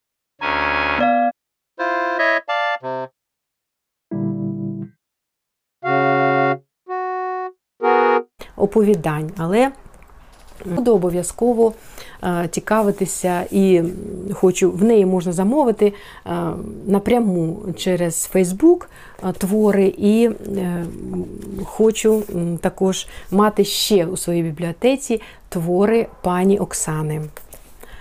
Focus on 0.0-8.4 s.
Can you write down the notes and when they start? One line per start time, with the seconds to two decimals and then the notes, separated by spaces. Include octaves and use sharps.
0.41 D2 C#4 G#5 A#5
0.98 B3 D5 F5
1.79 E4 F4 C5
2.19 E4 C#5 D#5 E5
2.48 D5 F5 A5
2.82 C3
4.11 A#2 D3 G3 E4
5.85 C#3 F#4 F5
6.89 F#4
7.82 B3 F#4 G#4 A#4